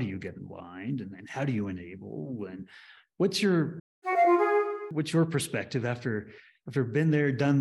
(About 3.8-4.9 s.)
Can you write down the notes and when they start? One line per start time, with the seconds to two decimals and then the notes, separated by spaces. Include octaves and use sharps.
4.04 F#4
4.15 F5
4.26 F4
4.38 G#4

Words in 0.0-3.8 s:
do you get aligned, and then how do you enable? And what's your